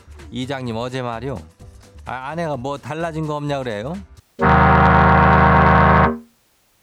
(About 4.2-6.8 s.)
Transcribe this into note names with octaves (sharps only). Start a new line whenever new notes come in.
D#2 C3 D#3 F#3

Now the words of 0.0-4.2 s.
이장님 어제 말이요. 아, 아내가 뭐 달라진 거 없냐 그래요?